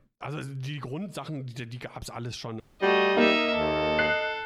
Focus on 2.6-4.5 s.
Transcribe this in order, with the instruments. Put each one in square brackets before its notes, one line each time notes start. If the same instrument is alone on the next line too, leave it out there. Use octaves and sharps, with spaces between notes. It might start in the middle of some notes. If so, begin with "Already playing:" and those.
[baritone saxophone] G3 [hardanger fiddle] A3 D#5 [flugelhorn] F#4
[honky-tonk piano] A#3 [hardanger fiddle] D#4 E5 [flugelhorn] D#5
[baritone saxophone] D#2 [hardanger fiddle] A4
[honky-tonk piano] F#6 C7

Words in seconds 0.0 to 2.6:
also die Grundsachen, die, die gab es alles schon.